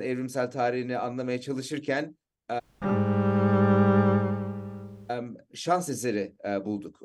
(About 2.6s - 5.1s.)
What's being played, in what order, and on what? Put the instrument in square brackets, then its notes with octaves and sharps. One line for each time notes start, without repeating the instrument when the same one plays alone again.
[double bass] G#2 G3